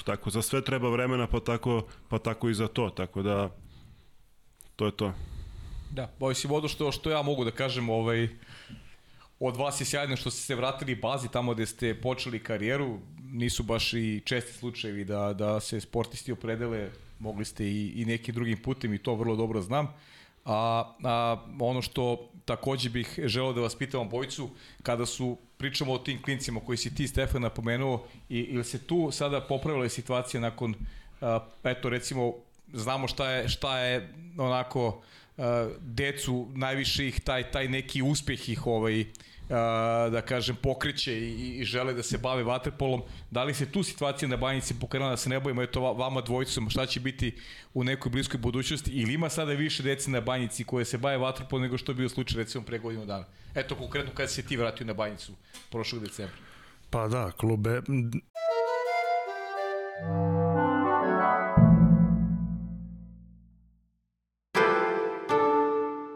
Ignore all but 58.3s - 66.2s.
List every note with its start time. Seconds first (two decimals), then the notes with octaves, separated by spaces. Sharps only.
58.35 E5
58.50 A#4
58.66 B4
58.86 F5
59.04 F5
59.26 G4
59.56 D5
59.98 G2 E3
60.55 C4 D4
60.84 D4 F#4 D5
61.00 F#3 A3 C4 A4 C#5 E5
61.19 C#5 D#5 E5 F#5 B5
61.57 A#1 E3 F3 A3
64.55 E4 F4 G4 A4 B4 C5
65.29 D4 A4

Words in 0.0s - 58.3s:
Tako, za sve treba vremena, pa tako, pa tako i za to. Tako da, to je to. Da, boj si vodo što, što ja mogu da kažem, ovaj, od vas je sjajno što ste se vratili bazi tamo gde ste počeli karijeru, nisu baš i česti slučajevi da, da se sportisti opredele, mogli ste i, i nekim drugim putem i to vrlo dobro znam. A, a ono što takođe bih želeo da vas pitam bojicu, kada su pričamo o tim klincima koji si ti Stefan napomenuo, i, ili se tu sada popravila situacija nakon, a, eto recimo, znamo šta je, šta je onako decu najviše ih taj, taj neki uspeh ih ovaj, da kažem, pokreće i, i žele da se bave vaterpolom. Da li se tu situacija na banjici pokrenula da se ne bojimo, eto vama dvojicom, šta će biti u nekoj bliskoj budućnosti ili ima sada više dece na banjici koje se bave vaterpolom nego što je bio slučaj recimo pre godinu dana? Eto konkretno kada se ti vratio na banjicu prošlog decembra. Pa da, klube